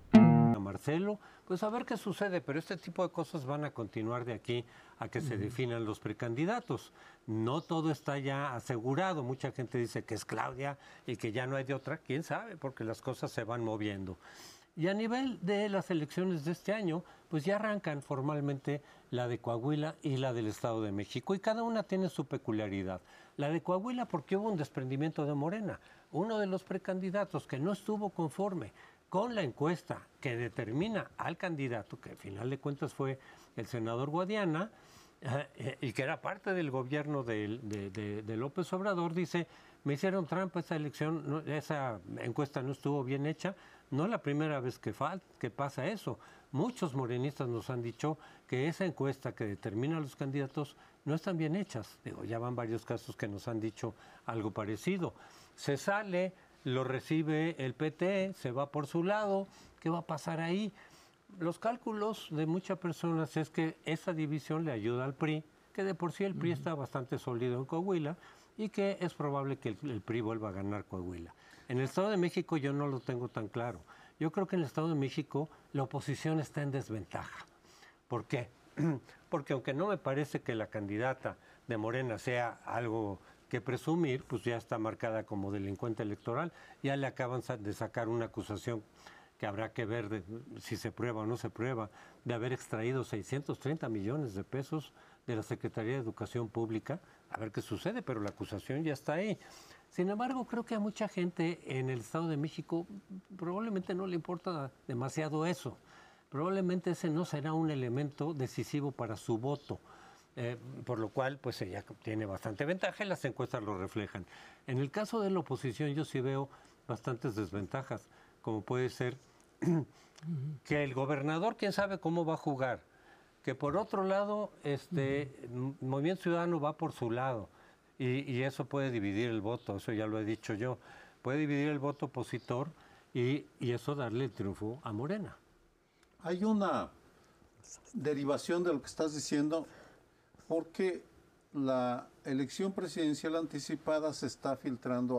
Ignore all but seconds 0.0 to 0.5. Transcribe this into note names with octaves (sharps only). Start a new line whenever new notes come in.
A#2 A3
E3
D#3